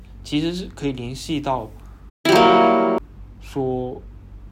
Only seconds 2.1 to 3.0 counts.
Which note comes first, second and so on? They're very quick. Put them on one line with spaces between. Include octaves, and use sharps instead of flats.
E4 G3 F#3 A#3